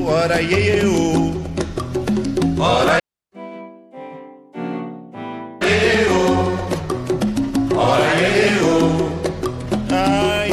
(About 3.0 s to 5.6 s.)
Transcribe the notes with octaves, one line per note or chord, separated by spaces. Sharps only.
G3 B3 E4
D3 G3 C4
C#3 F3 A#3 D4 F#4
A2 E3 G3 B3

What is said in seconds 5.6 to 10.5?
eu, ora eu. Ai,